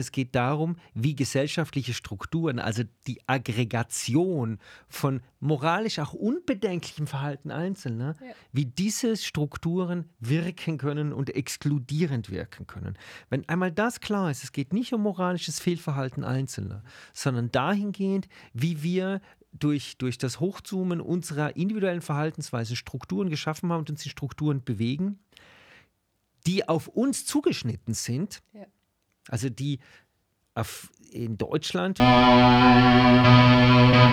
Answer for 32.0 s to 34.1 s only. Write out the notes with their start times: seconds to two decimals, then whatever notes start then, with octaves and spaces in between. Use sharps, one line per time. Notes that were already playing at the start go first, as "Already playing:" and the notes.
Already playing: B2
33.24 B2
33.93 B2